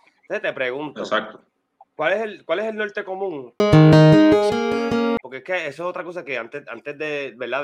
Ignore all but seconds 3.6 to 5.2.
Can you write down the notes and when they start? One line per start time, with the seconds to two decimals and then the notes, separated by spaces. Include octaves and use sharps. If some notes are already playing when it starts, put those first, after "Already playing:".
Already playing: G#3
3.73 D#3
3.93 D#4
4.12 G#3
4.32 G#4
4.52 A#3
4.72 C#4
4.91 A#3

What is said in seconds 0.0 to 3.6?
Entonces te pregunto, Exacto. ¿Cuál es, el, ¿Cuál es el norte común?